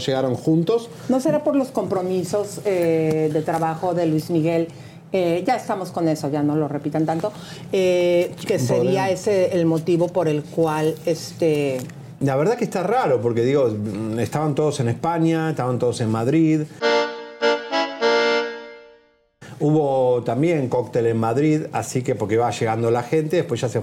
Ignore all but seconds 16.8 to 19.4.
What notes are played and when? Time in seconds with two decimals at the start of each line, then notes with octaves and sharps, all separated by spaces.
16.83 A#3 D4
17.42 A#3 D4
17.72 C#4 E4
18.02 A#3 D4